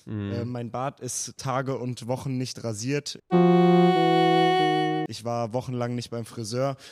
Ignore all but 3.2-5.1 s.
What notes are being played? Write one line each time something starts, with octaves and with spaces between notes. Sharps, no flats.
F3 F#4
E3
D#3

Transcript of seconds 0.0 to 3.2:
Mhm. Äh, mein Bart ist Tage und Wochen nicht rasiert.